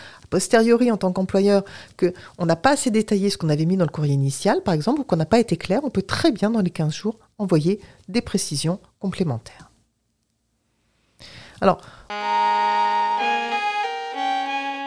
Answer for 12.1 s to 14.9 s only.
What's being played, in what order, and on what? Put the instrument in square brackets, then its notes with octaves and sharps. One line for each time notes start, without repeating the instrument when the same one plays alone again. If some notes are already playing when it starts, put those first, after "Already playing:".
Already playing: [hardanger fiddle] G#3
[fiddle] A#5
[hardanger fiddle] A#3 [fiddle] G#5
[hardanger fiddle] G#4 [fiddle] G#5
[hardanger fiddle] A#4 [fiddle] G5
[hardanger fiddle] C#4 [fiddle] G5
[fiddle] G#5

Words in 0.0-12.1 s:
a posteriori en tant qu'employeur qu'on n'a pas assez détaillé ce qu'on avait mis dans le courrier initial, par exemple, ou qu'on n'a pas été clair, on peut très bien dans les 15 jours envoyer des précisions complémentaires. Alors,